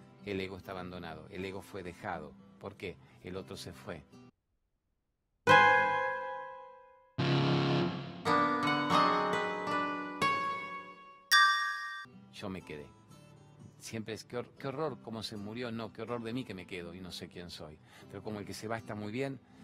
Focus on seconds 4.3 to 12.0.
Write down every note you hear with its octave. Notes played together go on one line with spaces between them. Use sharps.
B4 C5 G#5
C#3 F3
A#3 B3 D4
D3 F#5
F#3 C4 D4 G#4 D#5
B4
D4 B4
C#5
D6 G6 G#6 A#6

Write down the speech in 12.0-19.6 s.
yo me quedé. Siempre es, qué, qué horror, cómo se murió, no, qué horror de mí que me quedo y no sé quién soy. Pero como el que se va está muy bien,